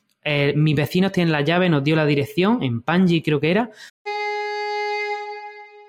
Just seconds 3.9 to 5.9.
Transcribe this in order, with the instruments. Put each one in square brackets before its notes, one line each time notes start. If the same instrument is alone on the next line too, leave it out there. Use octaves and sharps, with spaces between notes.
[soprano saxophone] G#4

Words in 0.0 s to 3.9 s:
Eh, mis vecinos tienen la llave, nos dio la dirección, en Panji creo que era.